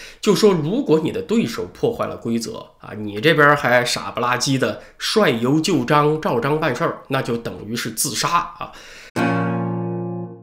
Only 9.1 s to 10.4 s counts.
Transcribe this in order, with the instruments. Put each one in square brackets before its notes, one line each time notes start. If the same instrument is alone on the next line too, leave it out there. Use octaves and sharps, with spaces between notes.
[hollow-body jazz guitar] A#2 F3 C#4